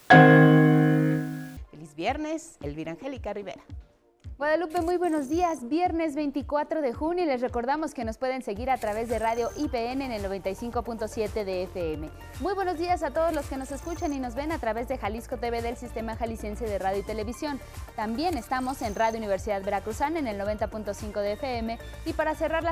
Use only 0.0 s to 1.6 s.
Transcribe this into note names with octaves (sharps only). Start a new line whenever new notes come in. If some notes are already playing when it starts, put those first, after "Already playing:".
D#3 C4 C5 F#5 G#6